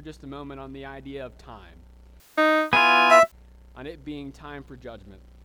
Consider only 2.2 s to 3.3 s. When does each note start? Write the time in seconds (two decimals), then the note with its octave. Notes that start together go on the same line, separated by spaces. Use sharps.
2.37 D#4
2.73 B3 E4 F4 G#5
3.11 E5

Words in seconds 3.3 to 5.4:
on it being time for judgment